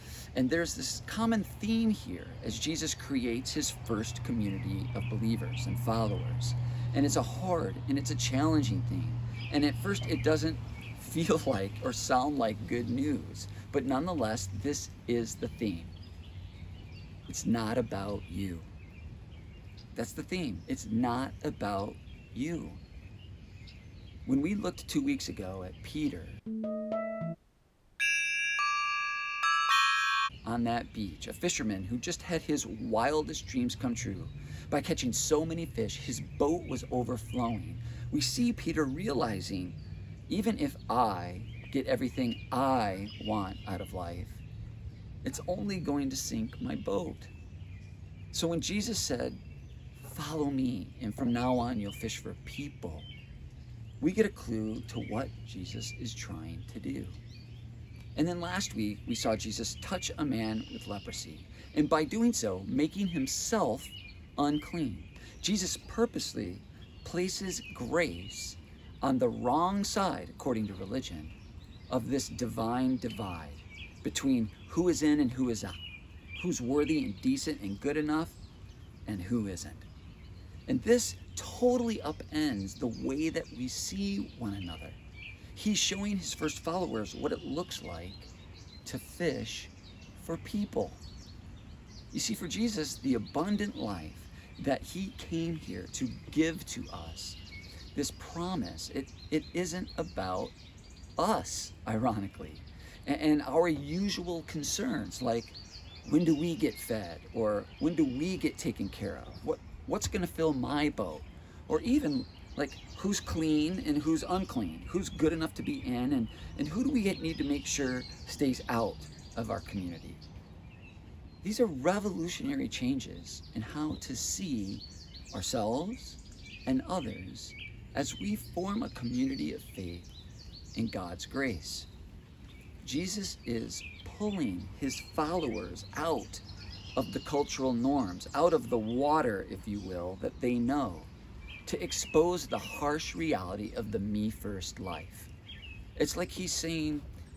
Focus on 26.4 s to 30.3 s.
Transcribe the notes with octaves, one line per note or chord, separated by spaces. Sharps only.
A3
D#5
E5
E3
G#6 D7 E7 F7
D6
D6 E6 G#6
C#6 E6 G6 A#6 D#7 G7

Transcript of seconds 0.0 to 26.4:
And there's this common theme here as Jesus creates his first community of believers and followers. And it's a hard and it's a challenging thing. And at first, it doesn't feel like or sound like good news. But nonetheless, this is the theme. It's not about you. That's the theme. It's not about you. When we looked two weeks ago at Peter